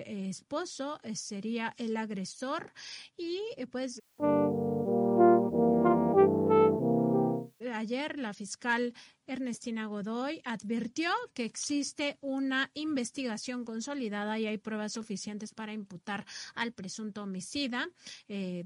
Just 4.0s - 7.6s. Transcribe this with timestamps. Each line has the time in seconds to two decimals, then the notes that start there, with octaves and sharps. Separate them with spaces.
4.20 G2 D3 G3 A#3 D4
4.85 A#2 G3 A#3
5.17 F4
5.50 F2 E3 G3 A#3
5.81 F4
6.14 G2 E3 A3 G4
6.46 A4
6.78 C3 E3 A#3
7.11 G4